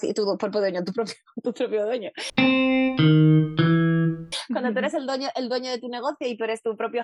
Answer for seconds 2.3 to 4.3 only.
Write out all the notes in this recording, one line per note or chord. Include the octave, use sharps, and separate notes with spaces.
C4
D#3
E3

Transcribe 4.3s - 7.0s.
Cuando tú eres el dueño, el dueño de tu negocio y tú eres tu propio